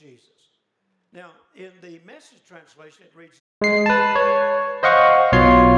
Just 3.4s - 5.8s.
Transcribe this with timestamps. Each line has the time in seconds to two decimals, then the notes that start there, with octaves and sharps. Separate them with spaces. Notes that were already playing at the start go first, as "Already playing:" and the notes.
3.62 G#3 C7
3.86 B4 A5
4.16 C#5
4.83 C5 D#5 F5 F#5 C#6
5.32 B1 B2 F4 C#5 C6 C7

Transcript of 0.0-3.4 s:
Jesus. Now, in the message translation, it reads